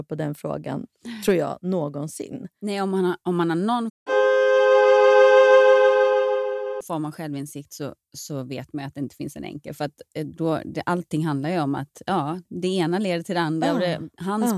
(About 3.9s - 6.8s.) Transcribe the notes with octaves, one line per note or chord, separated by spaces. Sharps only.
G#4 C5